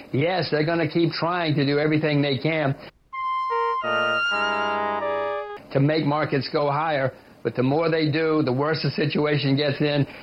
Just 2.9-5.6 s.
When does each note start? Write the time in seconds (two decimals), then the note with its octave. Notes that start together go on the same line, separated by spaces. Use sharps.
3.14 C6
3.50 A#4
3.83 A#2 A3 D#5 F6
4.32 G2 G#3 E4 A#5
5.01 G#4 D5